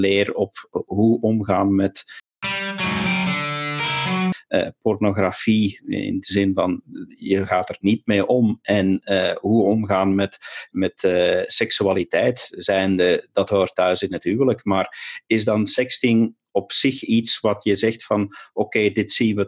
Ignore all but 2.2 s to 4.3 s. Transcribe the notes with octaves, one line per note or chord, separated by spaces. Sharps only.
G3
G#2 F#3
F#3 G5
D3
E4 A#4
F#3